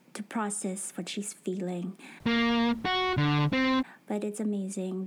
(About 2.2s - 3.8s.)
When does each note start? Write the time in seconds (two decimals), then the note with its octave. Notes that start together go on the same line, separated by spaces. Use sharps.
2.26 A#3
2.85 F#4
3.17 D3
3.53 C4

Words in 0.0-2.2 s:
to process what she's feeling.